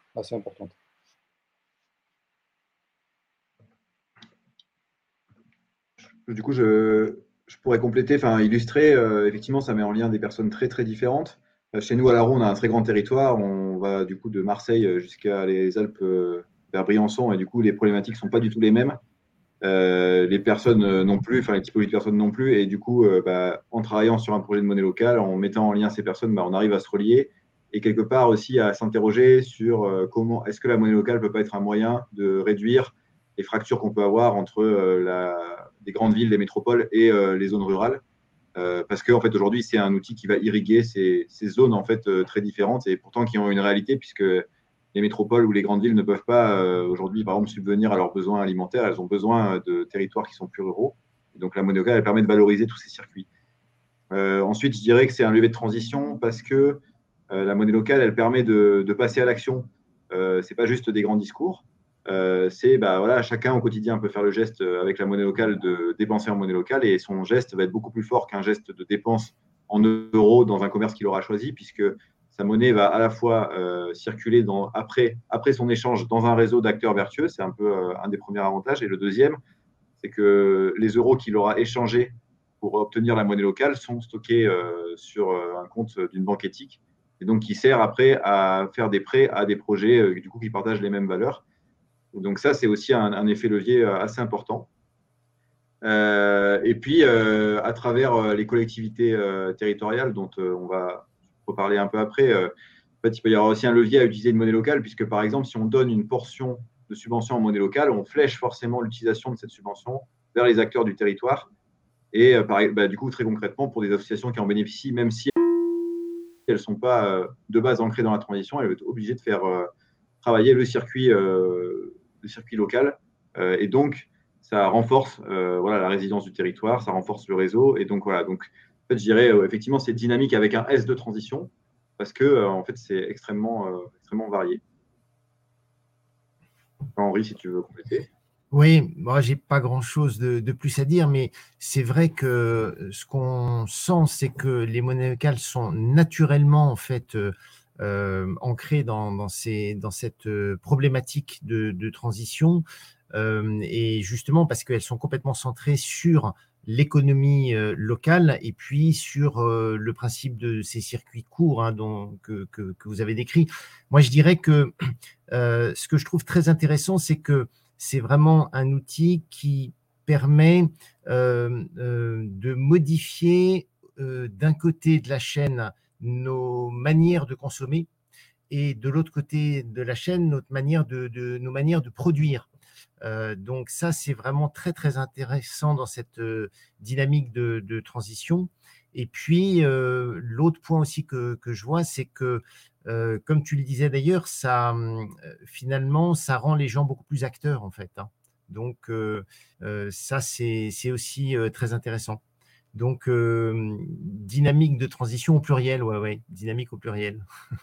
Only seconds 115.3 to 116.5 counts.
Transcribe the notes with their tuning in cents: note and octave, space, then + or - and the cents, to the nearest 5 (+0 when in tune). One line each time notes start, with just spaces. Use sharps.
F4 -40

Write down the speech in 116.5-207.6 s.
elles ne sont pas euh, de base ancrées dans la transition, elles vont être obligées de faire travailler le circuit local. Et donc, ça renforce voilà, la résilience du territoire, ça renforce le réseau. Et donc, voilà. Donc, en fait, je dirais effectivement, c'est dynamique avec un S de transition parce que euh, en fait c'est extrêmement, euh, extrêmement varié. Henri, si tu veux compléter. Oui, moi j'ai pas grand chose de, plus à dire, mais c'est vrai que ce qu'on sent, c'est que les monnaies locales sont naturellement en fait euh, ancrées dans, dans cette problématique de, transition, et justement parce qu'elles sont complètement centrées sur l'économie euh, locale et puis sur euh, le principe de ces circuits courts hein, que, vous avez décrit. Moi, je dirais que euh, ce que je trouve très intéressant, c'est que c'est vraiment un outil qui permet de modifier d'un côté de la chaîne nos manières de consommer et de l'autre côté de la chaîne de nos manières de produire. Euh, donc ça, c'est vraiment très très intéressant dans cette euh, dynamique de, transition. Et puis euh, l'autre point aussi que, je vois, c'est que comme tu le disais d'ailleurs, ça finalement ça rend les gens beaucoup plus acteurs en fait. Hein. Donc ça c'est aussi très intéressant. Donc dynamique de transition au pluriel, ouais ouais, dynamique au pluriel,